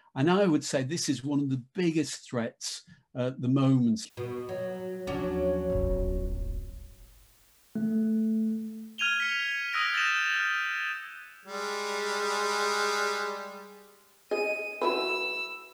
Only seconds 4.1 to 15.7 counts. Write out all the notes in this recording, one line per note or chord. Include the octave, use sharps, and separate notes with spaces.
B2
F#3
D#2 F3 F#3 C#4 D4
D1 G1
A3
F6 G#6 D#7 F7 G7
B6 C#7
D#6 E6 F#6 A#6 D7 D#7
G6 A6 A#6 D#7 E7
F6
G3 G#3
G#4 D#5 D#7
F#3 E4 B4 E6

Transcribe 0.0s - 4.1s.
And I would say this is one of the biggest threats at the moment